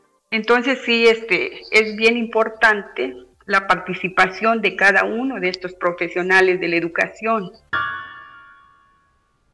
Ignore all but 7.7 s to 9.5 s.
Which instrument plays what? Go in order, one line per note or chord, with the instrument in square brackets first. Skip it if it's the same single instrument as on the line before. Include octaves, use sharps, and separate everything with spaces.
[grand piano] C#6 D6 F6 F#6 G#6 A6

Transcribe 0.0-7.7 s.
entonces sí, este, es bien importante la participación de cada uno de estos profesionales de la educación.